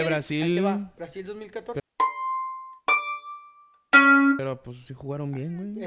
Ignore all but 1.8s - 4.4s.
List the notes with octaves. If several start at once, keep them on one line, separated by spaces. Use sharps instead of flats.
C6
D6
C#4